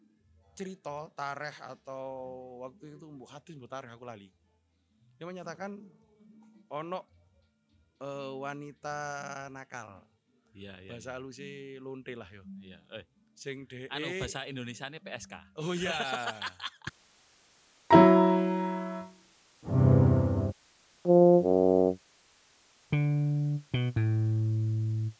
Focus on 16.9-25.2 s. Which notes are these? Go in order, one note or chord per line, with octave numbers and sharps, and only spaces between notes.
F#3 E4 A#5
E2 G2 C3
F3
F#2
D3
B2
A2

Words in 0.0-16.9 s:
cerita tareh atau waktu itu mbok hadis mbok tareh aku lali. Dia menyatakan ono eh, wanita nakal. Iya, iya. Bahasa halusnya lonte lah yo. Iya. Eh, Sing de anu bahasa Indonesia ini PSK. Oh iya.